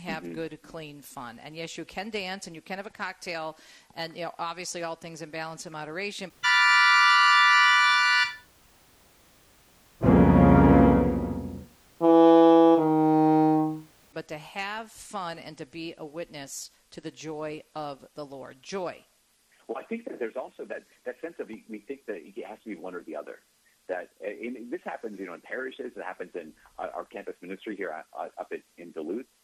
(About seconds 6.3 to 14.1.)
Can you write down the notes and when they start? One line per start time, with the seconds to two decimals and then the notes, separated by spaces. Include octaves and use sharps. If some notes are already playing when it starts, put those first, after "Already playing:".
6.43 B5 D6 F6 F#6 A6
10.03 C2 F2 C#3 F#3 A#3 B3
12.02 E3
12.78 D#3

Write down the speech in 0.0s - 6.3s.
have Mhm. good, clean fun. And yes, you can dance and you can have a cocktail, and you know obviously all things in balance and moderation.